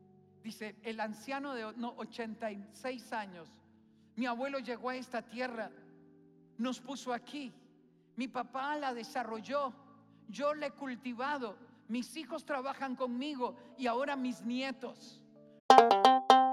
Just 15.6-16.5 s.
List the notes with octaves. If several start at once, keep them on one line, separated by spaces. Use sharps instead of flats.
C4
A#3
G3
C4
C4